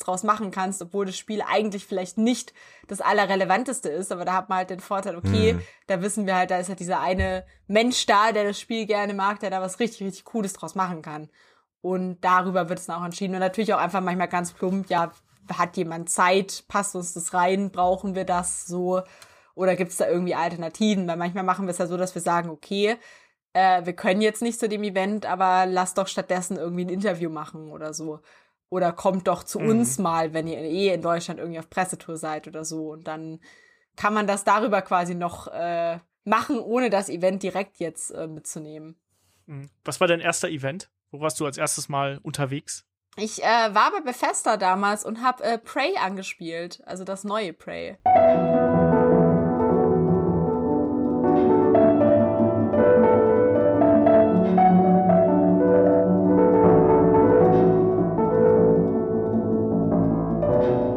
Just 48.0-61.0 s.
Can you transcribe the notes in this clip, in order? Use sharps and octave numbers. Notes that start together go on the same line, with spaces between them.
F#5
B3 E5
E3
B3
B4
E2
B3 A4
E3
E2
B3
A4
E3 F#4
E2
E2
E2
B3 A4
D4
B3
B3
D4 F#4
A2
A4
D4
E5
A2
A2 D5
A2
A2
A2
D5
A3 B4
A2
A4
A2
B4
D4
A2 D5
D4
E5
A3
E5
A3
F#3
F#3
F#5
F#3
D5
F#3
F#3 E5
D4
F#3
B4
D4
D5
D4 E5
F#3
D4 B4
A4
A2
A4
A1 F#4
D4
A4
A1
A4
A2 B4
A4
A1 F#4
E3
E3
E3
A2 A4
B4
A3
A4
A1
A1
A3
A2
A3
A2
A1
A1
A2
A2
D5
B2 B4
B2